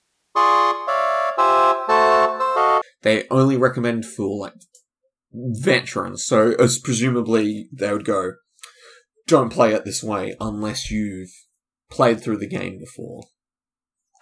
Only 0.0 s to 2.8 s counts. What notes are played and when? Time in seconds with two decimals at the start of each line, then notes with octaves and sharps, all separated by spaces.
0.36 F4 G#4 D5 C6 C#6 D#6
0.88 C#5 D5 E5 F5
1.38 F4 G4 C5 E5 G#5 E6
1.89 A3 F#4 A4 C5 A5 E6
2.40 C5 E6
2.56 F#4 A4 D#5 F5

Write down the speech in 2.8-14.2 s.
they only recommend for like veterans. So as presumably they would go, don't play it this way unless you've played through the game before.